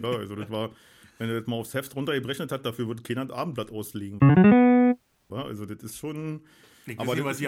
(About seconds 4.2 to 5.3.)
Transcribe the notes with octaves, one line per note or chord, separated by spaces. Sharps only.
C#3
D3
F#3
G#3
B3